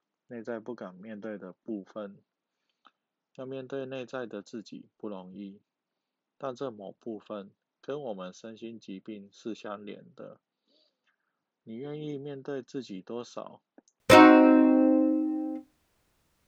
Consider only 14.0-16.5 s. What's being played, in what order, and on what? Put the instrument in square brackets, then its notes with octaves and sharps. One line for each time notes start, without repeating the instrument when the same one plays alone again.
[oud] C4 D#4 F#4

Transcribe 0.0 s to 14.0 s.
内在不敢面对的部分。要面对内在的自己不容易，但这某部分跟我们身心疾病是相连的。你愿意面对自己多少？